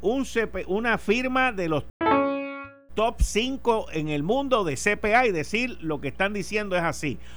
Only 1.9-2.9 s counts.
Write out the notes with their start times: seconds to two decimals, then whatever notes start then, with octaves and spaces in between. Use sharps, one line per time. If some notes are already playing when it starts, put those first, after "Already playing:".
2.01 E4
2.06 A4
2.11 C#4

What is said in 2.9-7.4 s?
top 5 en el mundo de CPA y decir lo que están diciendo es así